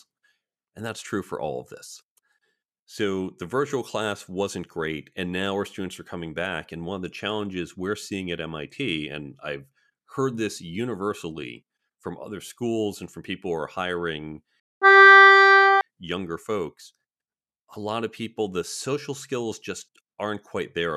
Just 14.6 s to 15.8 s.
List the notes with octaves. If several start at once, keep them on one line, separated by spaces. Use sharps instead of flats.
G4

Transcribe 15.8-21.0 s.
younger folks. A lot of people, the social skills just aren't quite there.